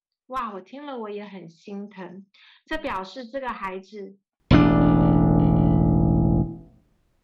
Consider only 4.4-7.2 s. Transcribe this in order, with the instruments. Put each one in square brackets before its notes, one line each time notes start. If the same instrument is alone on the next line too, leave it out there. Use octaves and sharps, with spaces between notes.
[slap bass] E1 A1 D4